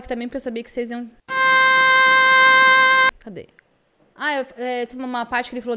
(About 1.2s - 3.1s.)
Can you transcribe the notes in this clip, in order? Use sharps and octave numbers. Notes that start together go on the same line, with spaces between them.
C5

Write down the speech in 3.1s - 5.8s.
Cadê? Ah, eu, é, tem uma parte que ele falou